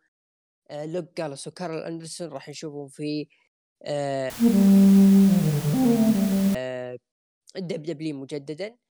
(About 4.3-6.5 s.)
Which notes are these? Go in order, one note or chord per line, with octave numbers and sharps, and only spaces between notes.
A#3
G3
F3
D#3
D3
D3
C4
A#3
A3
G3
G3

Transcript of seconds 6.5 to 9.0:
ال WWE مجددا.